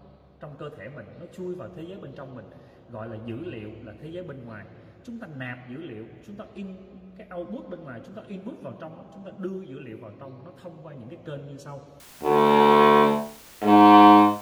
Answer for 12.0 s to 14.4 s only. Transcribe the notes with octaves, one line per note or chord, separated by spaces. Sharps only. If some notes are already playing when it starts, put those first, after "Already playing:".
D2
G#2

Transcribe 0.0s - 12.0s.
trong cơ thể mình, nó chui vào thế giới bên trong mình, gọi là dữ liệu là thế giới bên ngoài. Chúng ta nạp dữ liệu, chúng ta in cái output bên ngoài, chúng ta input vào trong, chúng ta đưa dữ liệu vào trong, nó thông qua những cái kênh như sau.